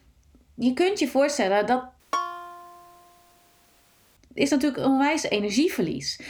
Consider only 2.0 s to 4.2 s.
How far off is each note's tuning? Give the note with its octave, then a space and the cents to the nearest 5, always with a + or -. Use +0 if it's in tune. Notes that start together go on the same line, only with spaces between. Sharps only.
F4 +0 C#6 +0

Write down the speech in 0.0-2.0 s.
Je kunt je voorstellen, dat